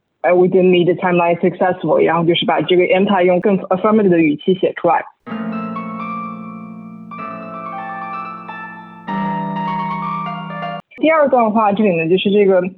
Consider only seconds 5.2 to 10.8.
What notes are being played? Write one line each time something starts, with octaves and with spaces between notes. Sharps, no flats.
A#2 F3 A3 C#4 F6
E6
C#6
D6
D6
A2 F3 C#4 E6
E6
E6
D6
C#6
G5
A5
D6
D6
E6
E6
A5
E3 G3 D4 A#5
A#5
C#6
C#6
C#6
D6
F5
D5
F5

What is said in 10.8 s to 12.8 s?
第二段话这里呢，就是这个